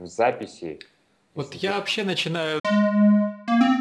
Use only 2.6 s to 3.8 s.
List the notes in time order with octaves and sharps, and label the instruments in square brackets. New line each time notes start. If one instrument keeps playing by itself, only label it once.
[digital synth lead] G#3
A#3
C4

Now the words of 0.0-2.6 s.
в записи, вот я вообще начинаю